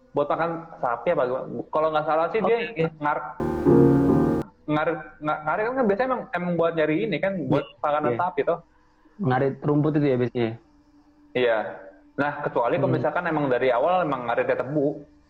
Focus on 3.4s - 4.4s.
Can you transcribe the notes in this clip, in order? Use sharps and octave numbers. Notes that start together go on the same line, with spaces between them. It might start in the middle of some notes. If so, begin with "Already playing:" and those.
Already playing: D#2 F3
C#3 F3 A#3
D#2